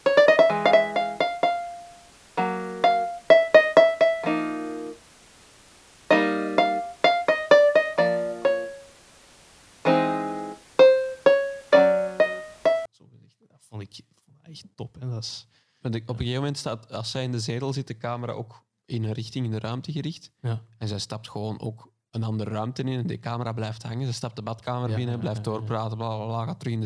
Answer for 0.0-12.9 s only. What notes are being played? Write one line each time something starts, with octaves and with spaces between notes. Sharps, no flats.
C#5
D5
D#5
E5
E3 G#3
F5
E5
F5
F5
F5
F#3 A#3
F5
E5
D#5
E5
E5
F3 A#3 D#4
G3 A#3 D#4 D#5
F5
F5
D#5
D5
D#5
F3 A#3 D5
C#5
E3 G#3 C4 D#4
C5
C#5
F#3 A#3 C#4 D5
D#5
E5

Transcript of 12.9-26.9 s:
Zo gezegd. Dat vond ik, vond ik echt top. En dat is, Want Op een gegeven moment staat, als zij in de zetel zit, de camera ook in een richting in de ruimte gericht. ja. En zij stapt gewoon ook een andere ruimte in en die camera blijft hangen. Ze stapt de badkamer Ja, binnen, blijft doorpraten, bla, bla, bla, gaat terug in de